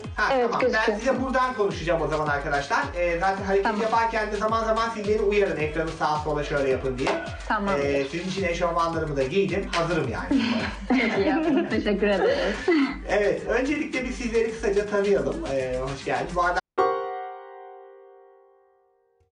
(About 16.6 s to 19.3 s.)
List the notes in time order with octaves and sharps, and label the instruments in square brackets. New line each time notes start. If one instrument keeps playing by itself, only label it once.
[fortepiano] G4 A#4 C5 F#5 C#6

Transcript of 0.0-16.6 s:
Ha, Evet, tamam. Ben gözüküyor. size buradan konuşacağım o zaman arkadaşlar. Ee, zaten hareket Tamam. yaparken de zaman zaman siz beni uyarın. Ekranı sağa sola şöyle yapın diye. Tamam. Ee, sizin için eşofmanlarımı da giydim. Hazırım yani. Çok iyi. Teşekkür ederiz. evet. Öncelikle bir sizleri kısaca tanıyalım. Ee, hoş geldiniz. Bu arada